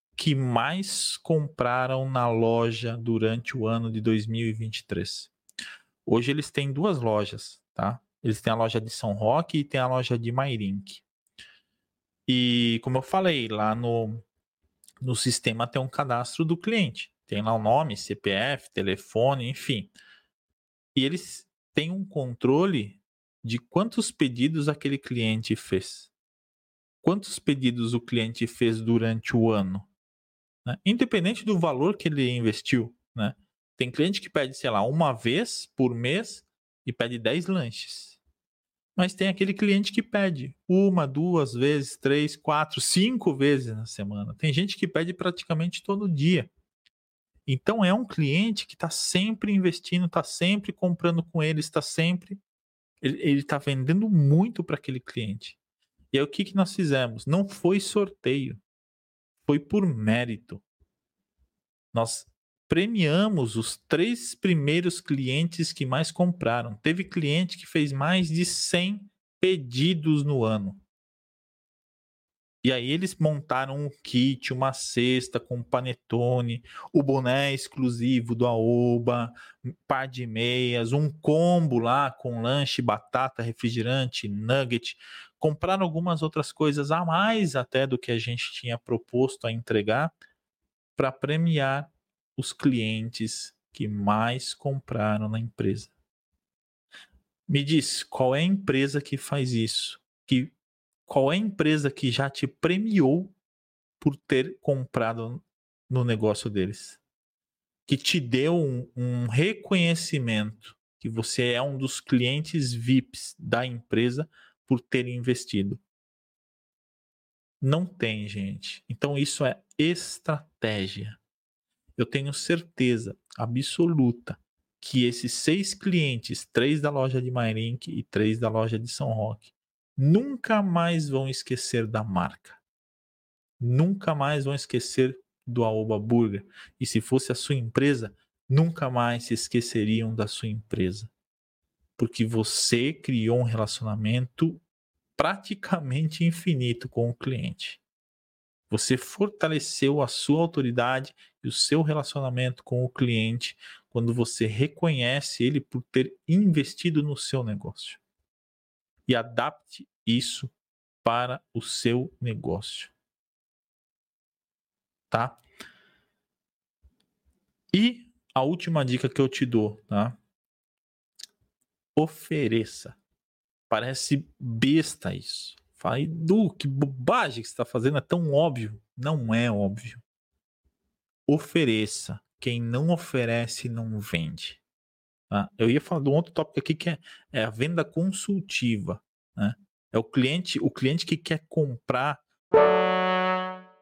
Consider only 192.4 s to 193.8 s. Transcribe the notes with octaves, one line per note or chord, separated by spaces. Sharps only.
F#3 A4 D5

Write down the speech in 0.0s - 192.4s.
que mais compraram na loja durante o ano de 2023. Hoje eles têm duas lojas, tá? Eles têm a loja de São Roque e tem a loja de Mairink. E como eu falei, lá no, no sistema tem um cadastro do cliente. Tem lá o nome, CPF, telefone, enfim. E eles têm um controle de quantos pedidos aquele cliente fez. Quantos pedidos o cliente fez durante o ano. Né? Independente do valor que ele investiu. Né? Tem cliente que pede, sei lá, uma vez por mês e pede 10 lanches. Mas tem aquele cliente que pede uma, duas vezes, três, quatro, cinco vezes na semana. Tem gente que pede praticamente todo dia. Então é um cliente que está sempre investindo, está sempre comprando com ele, está sempre. Ele está vendendo muito para aquele cliente. E aí o que, que nós fizemos? Não foi sorteio foi por mérito. Nós premiamos os três primeiros clientes que mais compraram. Teve cliente que fez mais de 100 pedidos no ano. E aí eles montaram um kit, uma cesta com panetone, o boné exclusivo do Aoba, par de meias, um combo lá com lanche, batata, refrigerante, nugget. Compraram algumas outras coisas a mais até do que a gente tinha proposto a entregar para premiar os clientes que mais compraram na empresa. Me diz, qual é a empresa que faz isso? Que qual é a empresa que já te premiou por ter comprado no negócio deles? Que te deu um, um reconhecimento que você é um dos clientes VIPs da empresa por ter investido. Não tem, gente. Então isso é estratégia. Eu tenho certeza absoluta que esses seis clientes, três da loja de Mairink e três da loja de São Roque, nunca mais vão esquecer da marca. Nunca mais vão esquecer do Aoba Burger. E se fosse a sua empresa, nunca mais se esqueceriam da sua empresa. Porque você criou um relacionamento praticamente infinito com o cliente. Você fortaleceu a sua autoridade e o seu relacionamento com o cliente quando você reconhece ele por ter investido no seu negócio e adapte isso para o seu negócio. Tá? E a última dica que eu te dou, tá? Ofereça. Parece besta isso. Fala, Du, que bobagem que você está fazendo, é tão óbvio. Não é óbvio. Ofereça. Quem não oferece, não vende. Tá? Eu ia falar um outro tópico aqui que é, é a venda consultiva. Né? É o cliente, o cliente que quer comprar